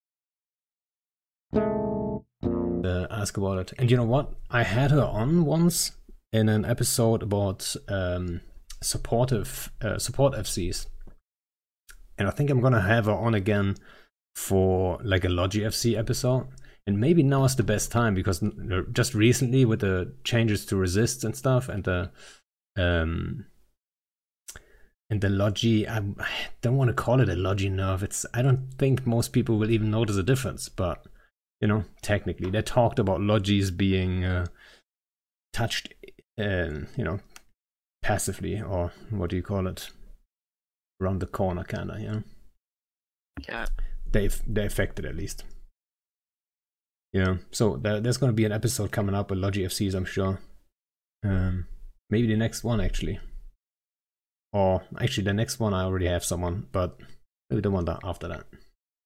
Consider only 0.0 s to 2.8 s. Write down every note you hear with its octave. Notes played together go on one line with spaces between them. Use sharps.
D#1 C2 G#3 A3
A#1 F2 A#2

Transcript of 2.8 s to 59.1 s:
uh, ask about it. And you know what? I had her on once in an episode about um, supportive uh, support FCs, and I think I'm gonna have her on again for like a Logi FC episode. And maybe now is the best time because just recently with the changes to resist and stuff and the um and the Logi, I I don't want to call it a Logi nerf It's I don't think most people will even notice a difference, but you know, technically they talked about Logis being uh, touched, uh, you know, passively or what do you call it, around the corner, kind of, you know. Yeah. They they affected at least. Yeah, so there, there's going to be an episode coming up with Logi FCs, I'm sure. Um, maybe the next one actually, or actually the next one I already have someone, but maybe the one that after that.